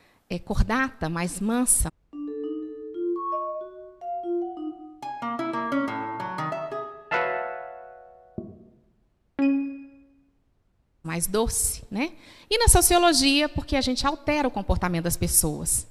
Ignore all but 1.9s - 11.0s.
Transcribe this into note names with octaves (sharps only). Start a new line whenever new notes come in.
D4
A4
D#4
A4
F4
C#6
D#5
F#4
F5
F4
F#5
D#4
G#5
A#3
E4
A#3
C#4
A2
F#3
D#3
E5
G#4
F#4 B4 C#5 E5 F5 A5
C#4 D#7